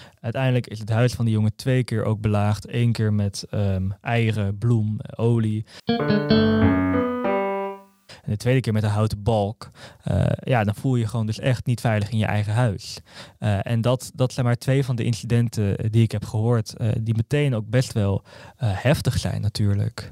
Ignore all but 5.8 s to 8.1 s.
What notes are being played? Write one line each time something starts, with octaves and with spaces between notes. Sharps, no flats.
A#3
D3
G#3
G1 A3
F#2
B3
G3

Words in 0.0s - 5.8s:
Uiteindelijk is het huis van die jongen twee keer ook belaagd. Eén keer met um, eieren, bloem, olie